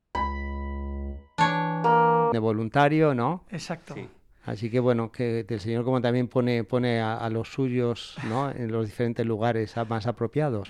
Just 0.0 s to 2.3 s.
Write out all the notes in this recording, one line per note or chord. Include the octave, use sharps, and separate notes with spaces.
C#2 B5
E3 D4 C#5
A#3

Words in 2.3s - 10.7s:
de voluntario, ¿no? Exacto. Sí. Así que bueno, que el Señor como también pone, pone a, a los suyos, ¿no? En los diferentes lugares a- más apropiados.